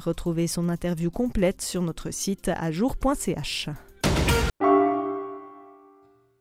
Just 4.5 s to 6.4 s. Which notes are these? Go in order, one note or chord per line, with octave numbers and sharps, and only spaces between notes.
D4 G4 E5 F5 C#6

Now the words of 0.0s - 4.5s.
Retrouvez son interview complète sur notre site ajour.ch.